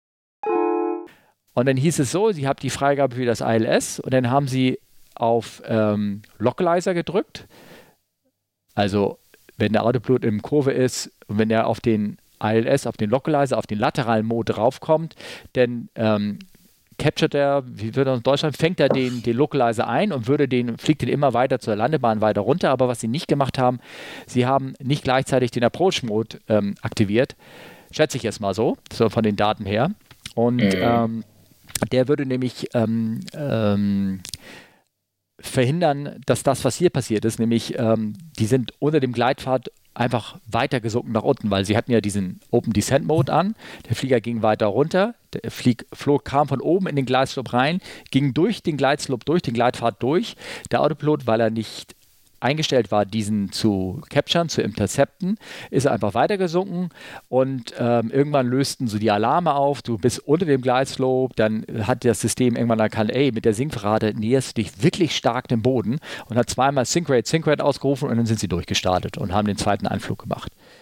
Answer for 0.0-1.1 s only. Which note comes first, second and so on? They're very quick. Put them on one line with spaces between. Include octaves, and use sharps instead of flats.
G#5 A4 F4 F#5 D#4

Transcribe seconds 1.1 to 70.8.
Und dann hieß es so, sie haben die Freigabe für das ILS und dann haben sie auf ähm, Localizer gedrückt. Also wenn der Autopilot in Kurve ist und wenn er auf den ILS auf den Localizer, auf den lateralen Mode draufkommt, denn ähm, capturet er, wie wird er in Deutschland, fängt er den, den Localizer ein und würde den, fliegt den immer weiter zur Landebahn weiter runter. Aber was sie nicht gemacht haben, sie haben nicht gleichzeitig den Approach-Mode ähm, aktiviert. Schätze ich jetzt mal so, so von den Daten her. Und mhm. ähm, der würde nämlich ähm, ähm, verhindern, dass das, was hier passiert ist, nämlich ähm, die sind unter dem Gleitpfad einfach weiter gesunken nach unten, weil sie hatten ja diesen Open Descent Mode an. Der Flieger ging weiter runter. Der Flieg, Flug kam von oben in den Gleitslop rein, ging durch den Gleitslop, durch den Gleitpfad durch. Der Autopilot, weil er nicht eingestellt war, diesen zu capturen, zu intercepten, ist er einfach weitergesunken und ähm, irgendwann lösten so die Alarme auf, du bist unter dem Gleitslope, dann hat das System irgendwann erkannt, ey, mit der Sinkrate näherst du dich wirklich stark dem Boden und hat zweimal Sync-Rate, Sync-Rate ausgerufen und dann sind sie durchgestartet und haben den zweiten Anflug gemacht.